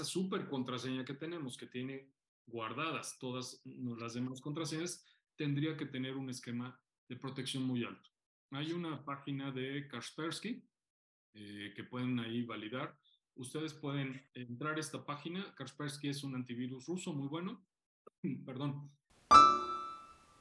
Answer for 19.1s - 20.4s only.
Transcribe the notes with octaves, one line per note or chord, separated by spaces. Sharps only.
D6 E6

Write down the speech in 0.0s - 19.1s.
super contraseña que tenemos, que tiene guardadas todas las demás contraseñas, tendría que tener un esquema de protección muy alto. Hay una página de Kaspersky que pueden ahí validar ustedes pueden entrar a esta página. Kaspersky es un antivirus ruso muy bueno. Perdón.